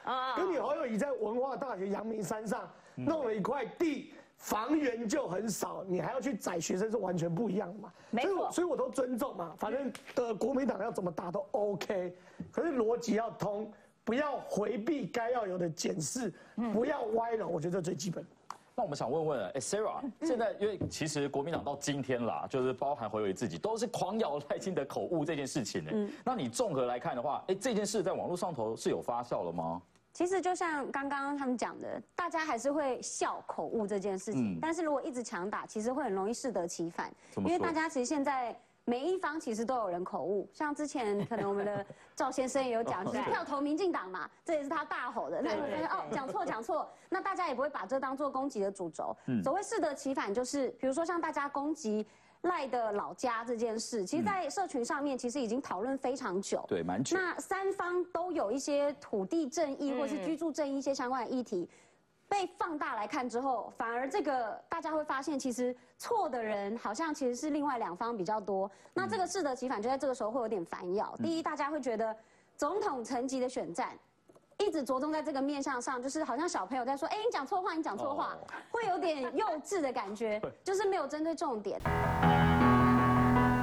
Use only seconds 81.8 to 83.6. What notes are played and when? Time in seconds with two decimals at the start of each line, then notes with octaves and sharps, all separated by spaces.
81.85 E1
82.04 E1
82.23 E2
82.42 E1
82.60 B2
82.80 E1
82.98 B2
83.16 E1
83.36 B3